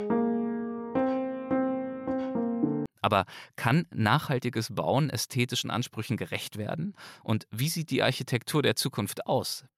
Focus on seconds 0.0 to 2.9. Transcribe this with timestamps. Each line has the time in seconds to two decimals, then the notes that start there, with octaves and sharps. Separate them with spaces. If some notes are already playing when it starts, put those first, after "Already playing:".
Already playing: G#3
0.10 A#3
0.95 C4
1.51 C4
2.07 C4
2.35 A#3
2.63 D3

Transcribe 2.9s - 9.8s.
Aber kann nachhaltiges Bauen ästhetischen Ansprüchen gerecht werden? Und wie sieht die Architektur der Zukunft aus?